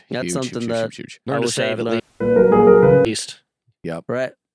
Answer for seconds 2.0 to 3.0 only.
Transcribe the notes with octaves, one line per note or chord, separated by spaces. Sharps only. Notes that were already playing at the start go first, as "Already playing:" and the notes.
A#2 B4
F#3 A#4
A#2 G#4
F#3 A#4
C#3 B4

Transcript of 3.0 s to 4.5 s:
least. Yep. Right.